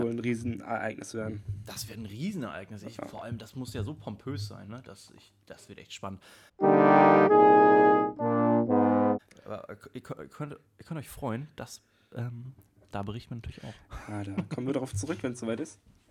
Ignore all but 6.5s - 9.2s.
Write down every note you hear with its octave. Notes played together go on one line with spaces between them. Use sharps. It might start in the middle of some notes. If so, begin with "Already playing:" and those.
A#1 D3 G3 A#3 D#4 G4
C2 A#2 D#4 G#4
A#2 D4
G#2 B3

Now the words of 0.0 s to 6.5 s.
wohl ein Riesenereignis werden. Das wird ein Riesenereignis. Ich, vor allem, das muss ja so pompös sein. Ne? Das, ich, das wird echt spannend.